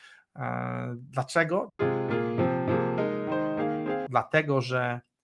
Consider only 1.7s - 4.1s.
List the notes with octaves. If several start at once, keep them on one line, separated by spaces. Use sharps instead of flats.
C3 G#3 F4 G#4
A#2 A#3 F4 G#4
C3 F3 C4
C3 F3 A#3 G#4
G#3 D#4 A#4
D#3 G#3 D#4 C5
D#3 A#3 G#4 F5
C4 G#4 F5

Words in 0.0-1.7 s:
E, dlaczego?